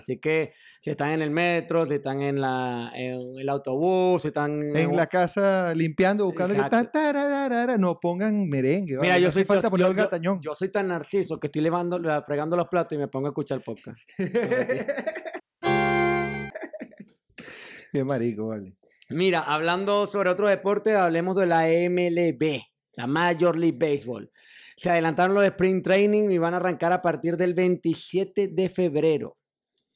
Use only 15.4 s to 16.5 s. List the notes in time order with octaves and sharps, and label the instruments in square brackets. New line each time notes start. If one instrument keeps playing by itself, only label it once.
[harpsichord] C#2 G4 C#5 [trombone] F4 [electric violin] G5 C7